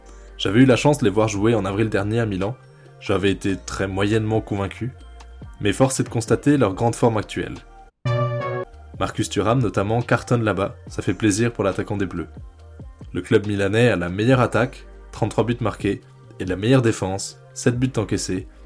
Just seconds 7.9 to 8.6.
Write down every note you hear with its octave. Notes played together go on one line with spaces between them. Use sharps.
B2 D5
B2 C#5